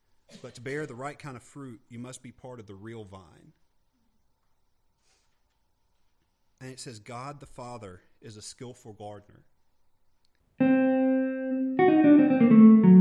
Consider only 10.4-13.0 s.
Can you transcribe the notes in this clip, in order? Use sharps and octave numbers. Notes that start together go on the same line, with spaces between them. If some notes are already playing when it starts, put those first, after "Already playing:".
C4
F#4
D#4
D4
C4
C4
A#3
A3
F#3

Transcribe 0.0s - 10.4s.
but to bear the right kind of fruit, you must be part of the real vine. And it says, God the Father is a skillful gardener.